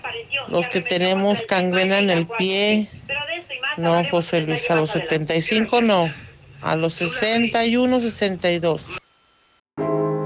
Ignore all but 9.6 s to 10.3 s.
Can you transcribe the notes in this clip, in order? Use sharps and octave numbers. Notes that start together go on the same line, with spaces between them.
D#3 G#3 C4 E4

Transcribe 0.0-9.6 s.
los que tenemos cangrena en el pie, no, José Luis. A los 75 no. A los 61, 62.